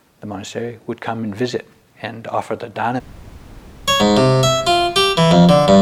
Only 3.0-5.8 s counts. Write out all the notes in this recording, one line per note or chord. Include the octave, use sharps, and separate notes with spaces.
C#5
G#2
C3
E5
F4
G4
E3
F2
D3
G2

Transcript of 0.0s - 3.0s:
the monastery would come and visit and offer the dana